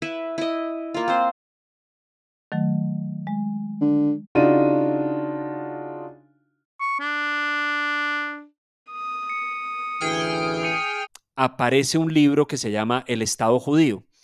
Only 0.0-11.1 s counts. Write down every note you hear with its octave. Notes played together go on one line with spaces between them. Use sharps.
E4 B4 E5
E4 D#5
A#3 F4
C4 C5
D#3 F#3 A3
G#3
D3
C#3 D4 D#4 F4 F#4 D#7
C#6
D4
D#6
C#7
A1 D2 E3 G#4 G5 F6
D#6 C#7 D#7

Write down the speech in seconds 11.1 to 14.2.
aparece un libro que se llama El Estado Judío,